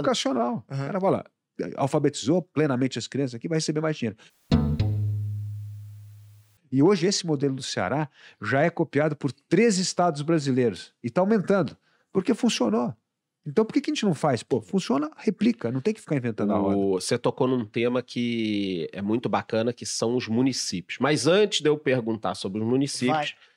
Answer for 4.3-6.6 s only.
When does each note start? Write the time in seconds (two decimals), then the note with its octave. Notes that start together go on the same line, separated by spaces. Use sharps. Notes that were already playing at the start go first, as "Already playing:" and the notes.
4.52 D#2 D3 A3 B3
4.79 G#2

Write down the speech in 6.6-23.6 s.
E hoje esse modelo do Ceará já é copiado por três estados brasileiros e está aumentando, porque funcionou. Então por que, que a gente não faz? Pô, funciona, replica, não tem que ficar inventando a roda. Você tocou num tema que é muito bacana, que são os municípios. Mas antes de eu perguntar sobre os municípios, Vai.